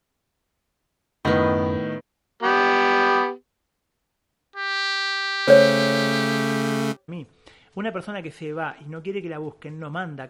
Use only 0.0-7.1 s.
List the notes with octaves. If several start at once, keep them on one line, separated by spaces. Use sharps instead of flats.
F#2 A2 D#3 B3 D#5
B3 G4
G4
C#3 A3 C5 C#5